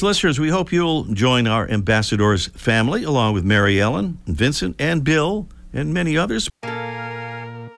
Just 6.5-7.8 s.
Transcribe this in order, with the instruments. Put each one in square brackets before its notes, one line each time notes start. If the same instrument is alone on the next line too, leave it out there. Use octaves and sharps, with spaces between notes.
[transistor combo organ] A#2 [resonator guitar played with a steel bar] A#3 A4 [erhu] A#4 [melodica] F5 G#5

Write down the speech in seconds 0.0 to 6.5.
listeners, we hope you'll join our ambassadors family along with Mary Ellen, Vincent, and Bill, and many others